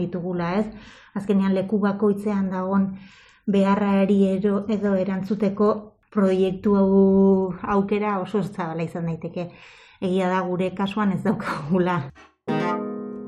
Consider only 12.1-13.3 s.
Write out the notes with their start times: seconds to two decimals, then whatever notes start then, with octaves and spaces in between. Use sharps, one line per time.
12.47 D#3 G#3 B3
12.60 F3